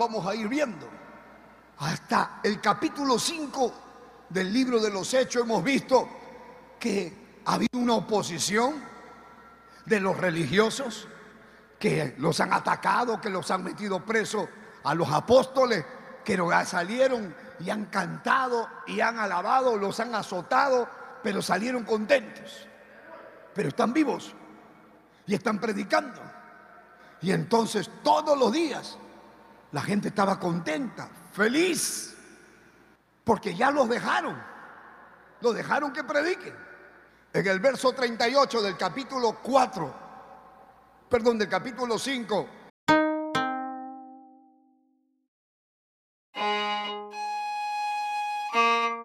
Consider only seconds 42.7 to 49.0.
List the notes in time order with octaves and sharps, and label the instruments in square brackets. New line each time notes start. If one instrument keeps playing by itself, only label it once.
[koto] D#4
C4
[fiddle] G#3 G#4
G#5
A#3 D6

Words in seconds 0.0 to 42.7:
vamos a ir viendo. Hasta el capítulo 5 del libro de los Hechos hemos visto que ha habido una oposición de los religiosos que los han atacado, que los han metido presos a los apóstoles que salieron y han cantado y han alabado, los han azotado, pero salieron contentos. Pero están vivos y están predicando. Y entonces todos los días la gente estaba contenta, feliz, porque ya los dejaron, los dejaron que prediquen. En el verso 38 del capítulo 4, perdón, del capítulo 5,